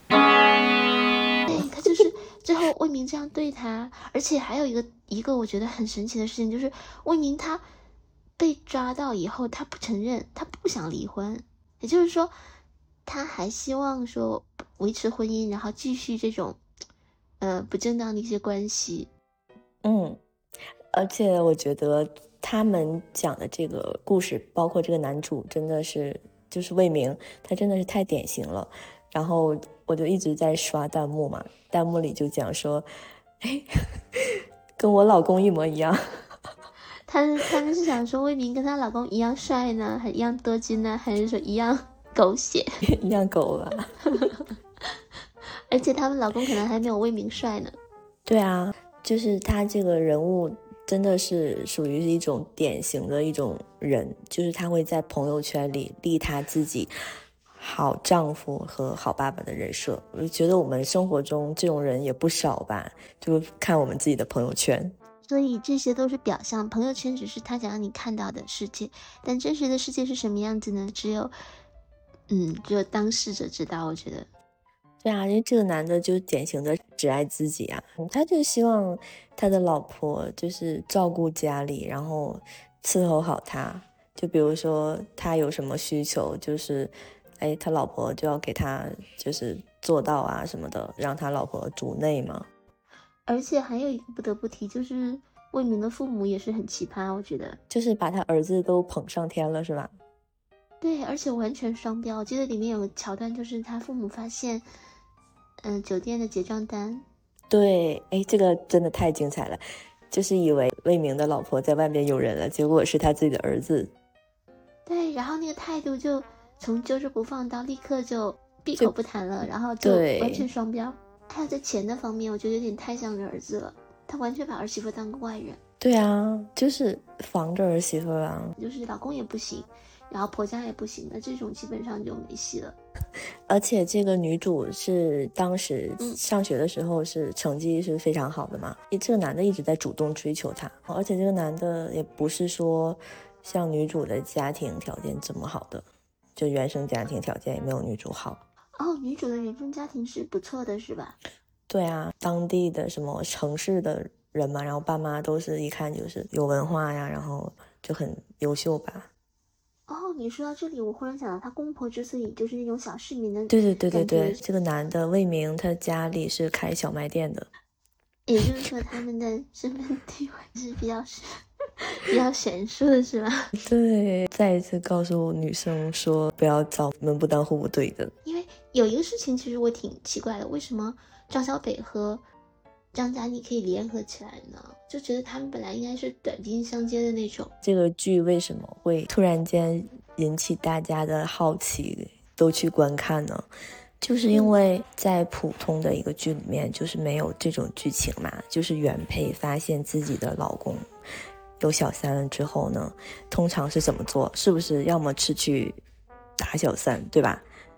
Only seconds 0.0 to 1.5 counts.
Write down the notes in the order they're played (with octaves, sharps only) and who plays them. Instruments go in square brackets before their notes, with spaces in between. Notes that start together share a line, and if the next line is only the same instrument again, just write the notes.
[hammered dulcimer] G#3 C#4 [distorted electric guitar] B3